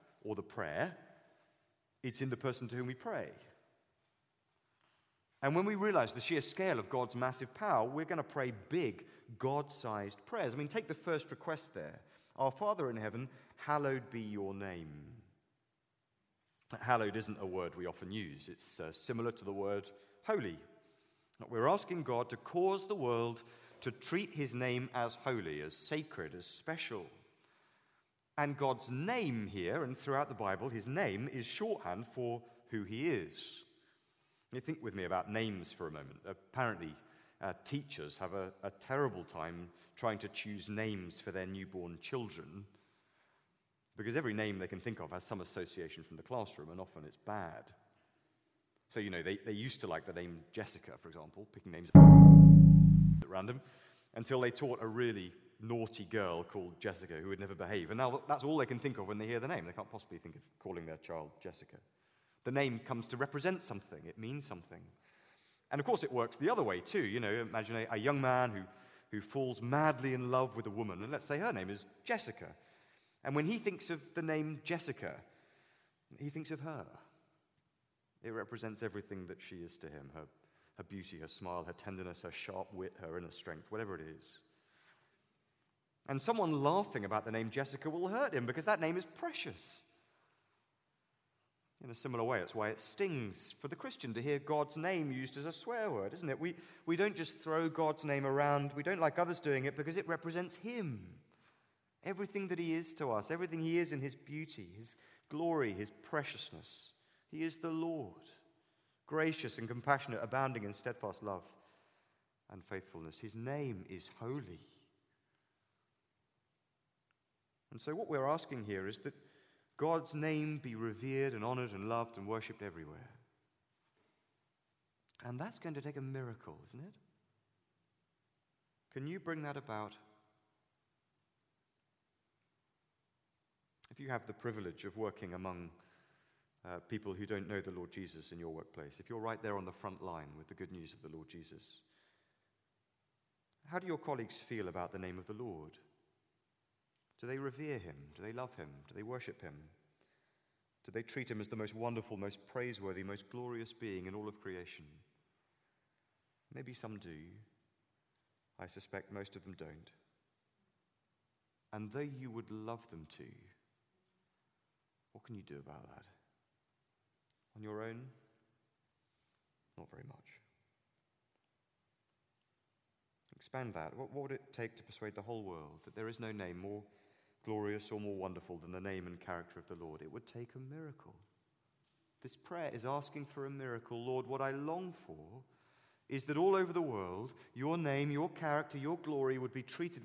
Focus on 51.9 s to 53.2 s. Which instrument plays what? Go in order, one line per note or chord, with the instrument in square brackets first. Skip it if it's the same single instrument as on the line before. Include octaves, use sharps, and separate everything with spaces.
[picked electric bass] G#1 D#3 F#3 C#4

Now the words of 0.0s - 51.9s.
or the prayer, it's in the person to whom we pray. And when we realize the sheer scale of God's massive power, we're going to pray big, God sized prayers. I mean, take the first request there Our Father in heaven, hallowed be your name. Hallowed isn't a word we often use, it's uh, similar to the word holy. We're asking God to cause the world to treat his name as holy, as sacred, as special. And God's name here, and throughout the Bible, his name is shorthand for who he is. You think with me about names for a moment. Apparently, uh, teachers have a, a terrible time trying to choose names for their newborn children because every name they can think of has some association from the classroom, and often it's bad. So, you know, they, they used to like the name Jessica, for example, picking names